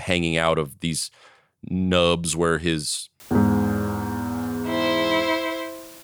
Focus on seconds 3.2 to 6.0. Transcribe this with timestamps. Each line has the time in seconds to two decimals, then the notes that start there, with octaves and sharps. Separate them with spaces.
3.31 E2 G#2
4.67 E4 C5